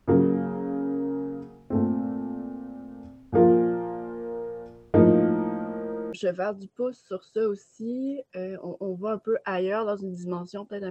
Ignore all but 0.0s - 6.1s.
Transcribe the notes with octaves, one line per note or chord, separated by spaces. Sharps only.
C#3 F#3 A#3
A#2 A3 C4
A#2 F3 A#3 F4
A2 F3 A#3 D#4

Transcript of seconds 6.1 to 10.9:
je vais faire du pouce sur ça aussi. Euh, on, va un peu ailleurs dans une dimension peut-être un